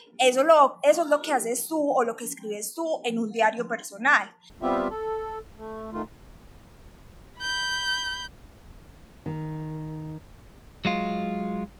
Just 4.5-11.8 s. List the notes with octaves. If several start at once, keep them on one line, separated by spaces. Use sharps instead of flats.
G3 B3 C4 F4 G4 E5
A4
A3
D#3 A3 F4
B5 G6
D#3
F#3 G#3 F4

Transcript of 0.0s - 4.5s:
eso, lo, eso es lo que haces tú o lo que escribes tú en un diario personal.